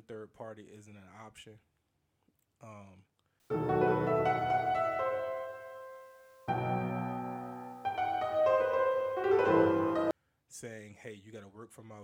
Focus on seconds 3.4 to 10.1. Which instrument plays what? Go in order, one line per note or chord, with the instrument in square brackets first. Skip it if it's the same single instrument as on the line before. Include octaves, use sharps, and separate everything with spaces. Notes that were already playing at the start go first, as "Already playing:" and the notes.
[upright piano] E1 D#2 D#3 F#3 A4
F#4
B4
A4
E5
F#5
F#5
E5
C5
B1 B2 F#3 G5
G5
F#5
D#5
C5
B4
C5
F#4
G4
A4
B4
A1 G2 E3 C5
D#5